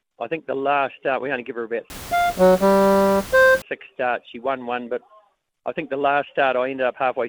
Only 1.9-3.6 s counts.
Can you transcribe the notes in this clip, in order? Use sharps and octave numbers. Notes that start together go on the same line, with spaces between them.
F5
F#3
G3
C5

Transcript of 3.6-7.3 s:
six starts. She won one, but I think the last start I ended up halfway